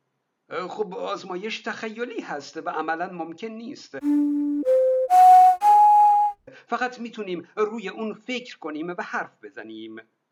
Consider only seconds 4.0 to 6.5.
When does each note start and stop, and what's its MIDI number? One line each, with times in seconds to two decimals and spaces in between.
4.03 4.62 62
4.65 5.05 72
5.09 5.49 78
5.63 6.27 80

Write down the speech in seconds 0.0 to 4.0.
خب آزمایش تخیلی هست و عملا ممکن نیست.